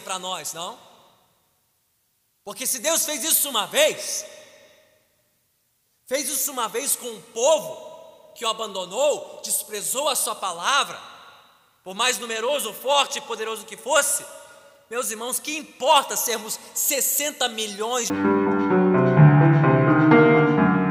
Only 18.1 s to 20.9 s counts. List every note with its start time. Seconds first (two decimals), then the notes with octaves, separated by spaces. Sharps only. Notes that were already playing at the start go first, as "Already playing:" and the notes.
Already playing: G2
18.24 G3
18.47 G2
18.70 F#3
18.94 C3
19.17 D2
19.41 E3
19.63 C3
19.87 D#3
20.11 A#3
20.35 D3
20.57 F#2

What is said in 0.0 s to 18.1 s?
para nós, não? Porque se Deus fez isso uma vez, fez isso uma vez com o povo, que o abandonou, desprezou a sua palavra, por mais numeroso, forte e poderoso que fosse, Meus irmãos, que importa sermos 60 milhões